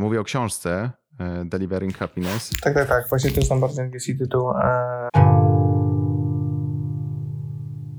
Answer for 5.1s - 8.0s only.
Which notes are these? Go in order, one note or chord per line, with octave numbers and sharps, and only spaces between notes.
G2 A#2 D3 G#5